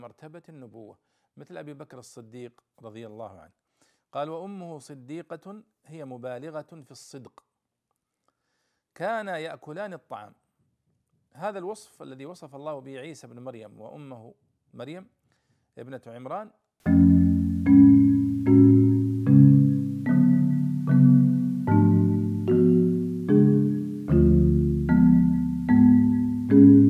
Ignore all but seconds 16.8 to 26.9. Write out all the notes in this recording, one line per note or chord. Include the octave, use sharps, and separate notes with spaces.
F2 F3 A3 C#4
A2 G#3 C#4
A2 G#3 C#4 F#4
C#3 G#3 C#4
D3 F#3 B3
C#3 F#3 B3
G#2 F3 A3 D4
F3 B3 F#4
C#3 G#3 D4 G#4
D2 D3 F3 A3 F4
F3 G#3 B3
G#2 G#3 B3
A2 G#3 C#4 G#4